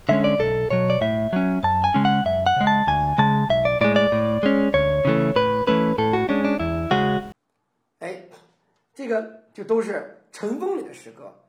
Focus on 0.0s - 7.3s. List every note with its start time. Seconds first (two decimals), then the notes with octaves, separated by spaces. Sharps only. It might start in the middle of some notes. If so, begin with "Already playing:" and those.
0.09 D3 G#3 C#4 E5
0.24 D5
0.39 B1 A4
0.70 B2 F#3 C#5
0.90 D5
1.01 A2 E5
1.33 F#3 C#4
1.63 F#2 A5
1.84 G#5
1.94 C#3 G#3 C#4
2.05 F#5
2.26 F#2 E5
2.46 F#5
2.56 C#3 G#3
2.67 A5
2.87 D2 G#5
3.18 C#3 G#3 A5
3.50 B1 E5
3.65 D5
3.81 A2 G#3 D5
3.96 D5
4.12 A2
4.43 G#3 C#4
4.74 D2 C#5
5.05 C#3 E3 A3
5.36 A2 B4
5.67 E3 A3 C#4 B4
5.98 A2 A4
6.13 F#4
6.29 G#3 C#4 D4
6.45 D4
6.59 E2 E4
6.91 C#3 G#3 C#4 F#4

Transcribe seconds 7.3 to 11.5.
哎，这个就都是陈风里的诗歌。